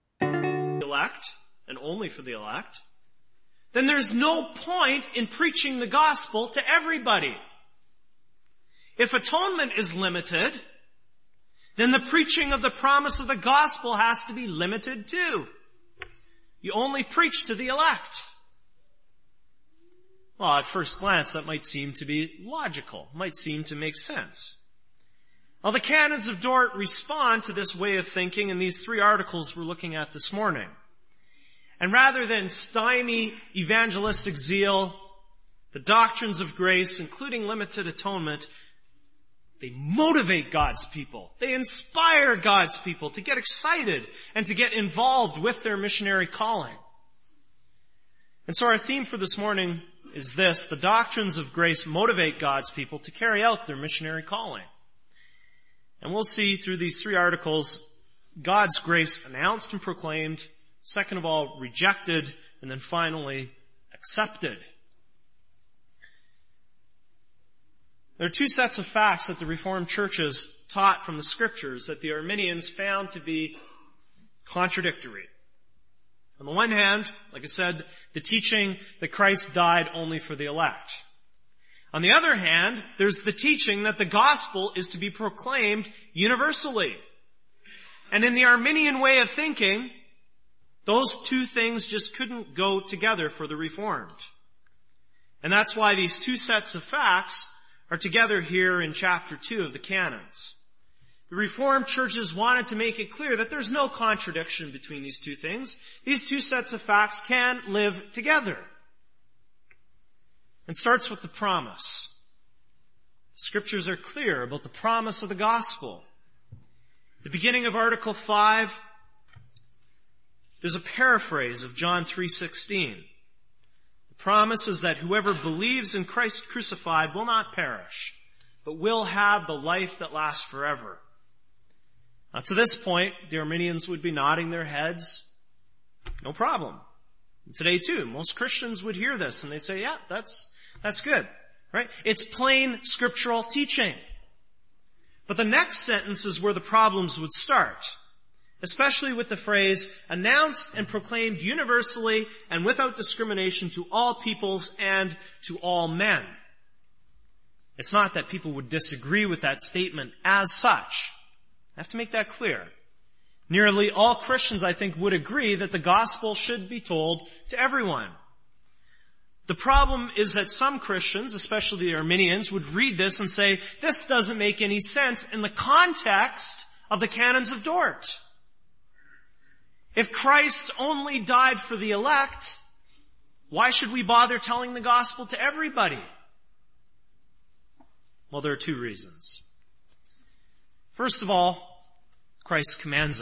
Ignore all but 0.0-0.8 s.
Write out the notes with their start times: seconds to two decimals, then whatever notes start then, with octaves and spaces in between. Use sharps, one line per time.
0.22 D3 F#4
0.33 F4
0.44 F#4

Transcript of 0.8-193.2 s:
elect, and only for the elect, then there's no point in preaching the gospel to everybody. If atonement is limited, then the preaching of the promise of the gospel has to be limited too. You only preach to the elect. Well, at first glance, that might seem to be logical, might seem to make sense. Well, the canons of Dort respond to this way of thinking in these three articles we're looking at this morning. And rather than stymie evangelistic zeal, the doctrines of grace, including limited atonement, they motivate God's people. They inspire God's people to get excited and to get involved with their missionary calling. And so our theme for this morning is this, the doctrines of grace motivate God's people to carry out their missionary calling. And we'll see through these three articles, God's grace announced and proclaimed, second of all, rejected, and then finally, accepted. There are two sets of facts that the Reformed churches taught from the scriptures that the Arminians found to be contradictory. On the one hand, like I said, the teaching that Christ died only for the elect. On the other hand, there's the teaching that the gospel is to be proclaimed universally. And in the Arminian way of thinking, those two things just couldn't go together for the Reformed. And that's why these two sets of facts are together here in chapter 2 of the canons. The Reformed churches wanted to make it clear that there's no contradiction between these two things. These two sets of facts can live together. And starts with the promise. The Scriptures are clear about the promise of the gospel. The beginning of Article 5, there's a paraphrase of John 3.16. The promise is that whoever believes in Christ crucified will not perish, but will have the life that lasts forever. Now to this point, the Arminians would be nodding their heads. No problem. Today too, most Christians would hear this and they'd say, yeah, that's, that's good. Right? It's plain scriptural teaching. But the next sentence is where the problems would start. Especially with the phrase, announced and proclaimed universally and without discrimination to all peoples and to all men. It's not that people would disagree with that statement as such. I have to make that clear. Nearly all Christians, I think, would agree that the gospel should be told to everyone. The problem is that some Christians, especially the Arminians, would read this and say, this doesn't make any sense in the context of the canons of Dort. If Christ only died for the elect, why should we bother telling the gospel to everybody? Well, there are two reasons. First of all, Christ commands